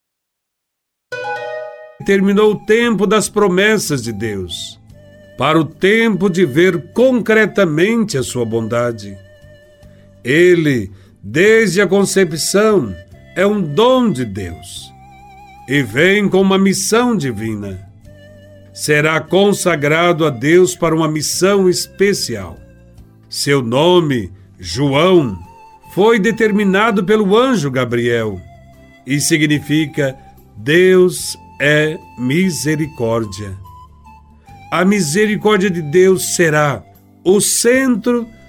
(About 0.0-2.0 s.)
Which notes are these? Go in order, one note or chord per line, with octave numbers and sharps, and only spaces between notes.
B4
G#5
D#5